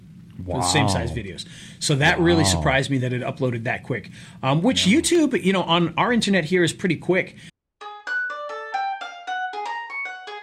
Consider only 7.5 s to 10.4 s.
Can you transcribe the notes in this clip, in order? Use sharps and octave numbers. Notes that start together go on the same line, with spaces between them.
G#4
F#6
D5
A4
G5
F5
F#5
G#4
A#5
C#6
F#5
G#4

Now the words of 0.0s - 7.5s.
Wow. The same size videos. So that wow. really surprised me that it uploaded that quick. Um, which yeah. YouTube, you know, on our internet here is pretty quick.